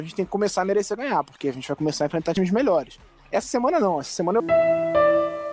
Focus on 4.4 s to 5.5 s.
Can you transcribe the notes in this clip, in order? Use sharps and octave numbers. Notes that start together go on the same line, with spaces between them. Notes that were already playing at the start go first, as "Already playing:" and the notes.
Already playing: E3
E5
D5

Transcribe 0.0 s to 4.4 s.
gente tem que começar a merecer ganhar, porque a gente vai começar a enfrentar times melhores. Essa semana não, essa semana é